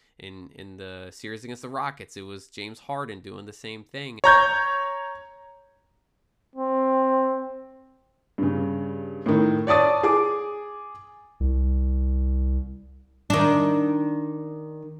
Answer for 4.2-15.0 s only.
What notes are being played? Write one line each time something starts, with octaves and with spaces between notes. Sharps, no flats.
C#5 A#5 G6 G#6
C4
G2 C#3
A2 D#3
C#5 D5 A5 D#6 A6
G#4 D6
C2
D#3 D4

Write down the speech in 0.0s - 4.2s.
In in the series against the Rockets, it was James Harden doing the same thing,